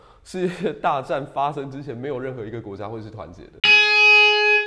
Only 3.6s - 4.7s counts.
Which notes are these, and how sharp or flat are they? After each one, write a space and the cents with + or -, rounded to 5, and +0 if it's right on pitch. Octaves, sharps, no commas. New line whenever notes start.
G#4 +20